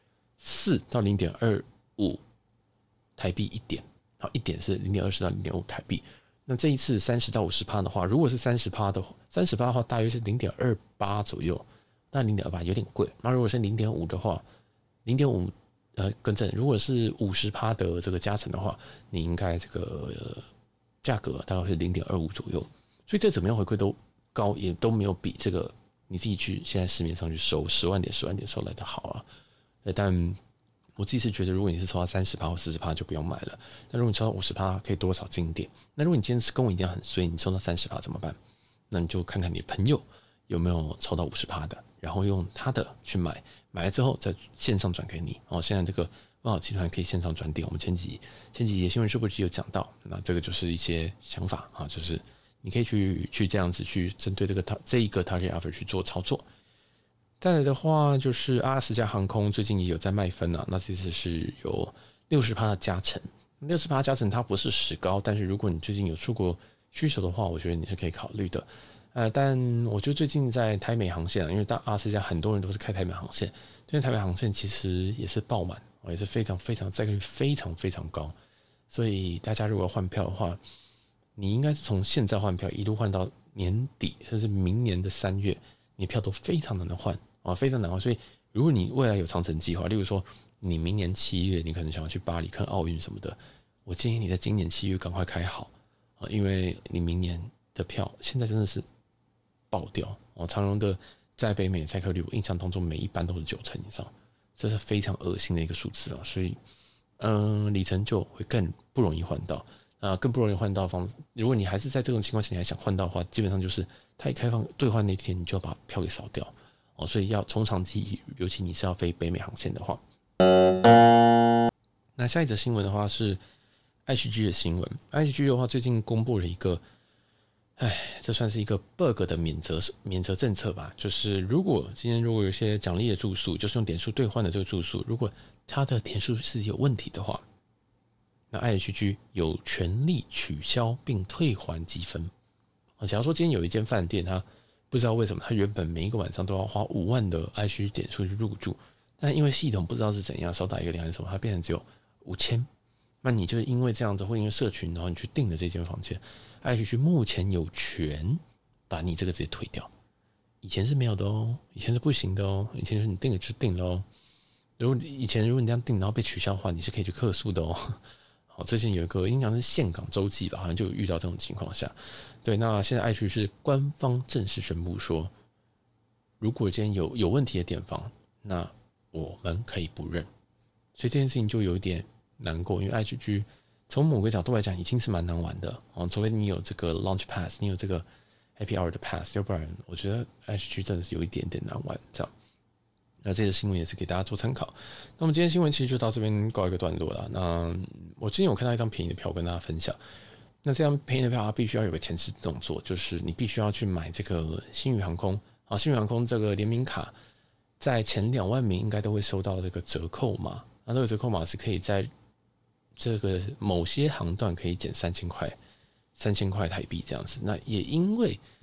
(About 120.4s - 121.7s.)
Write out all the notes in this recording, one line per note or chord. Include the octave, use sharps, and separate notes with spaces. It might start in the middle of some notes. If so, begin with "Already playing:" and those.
Already playing: F#2
A#2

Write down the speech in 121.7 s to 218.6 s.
那下一则新闻的话是 H G 的新闻。，H G 的话最近公布了一个，哎，这算是一个 bug 的免责免责政策吧？就是如果今天如果有些奖励的住宿，就是用点数兑换的这个住宿，如果它的点数是有问题的话，那 H G 有权利取消并退还积分。啊，假如说今天有一间饭店，它 不知道为什么，他原本每一个晚上都要花五万的 IHG 点数去入住，但因为系统不知道是怎样少打一个零还是什么，它变成只有五千。那你就因为这样子，会因为社群，然后你去订了这间房间，IHG 目前有权 把你这个直接退掉。以前是没有的哦，以前是不行的哦，以前是你订了就订了哦。如果以前如果你这样订，然后被取消的话，你是可以去客诉的哦。好，之前有一个应该是岘港洲际吧，好像就遇到这种情况下。对，那现在 IHG 是官方正式宣布说，如果今天有有问题的点房，那我们可以不认。所以这件事情就有一点 难过，因为 IHG 从某个角度来讲已经是蛮难玩的啊，除非你有这个 Launch Pass，你有这个 Happy Hour 的 Pass，要不然我觉得 IHG 真的是有一点点难玩这样。那这个新闻也是给大家做参考。那么今天新闻其实就到这边告一个段落了。那我今天有看到一张便宜的票，跟大家分享。那这张便宜的票，它必须要有个前置动作，就是你必须要去买这个星宇航空啊，星宇航空这个联名卡，在前两万名应该都会收到这个折扣码。那这个折扣码是可以在这个某些航段可以减三千块，三千块台币这样子。那也因为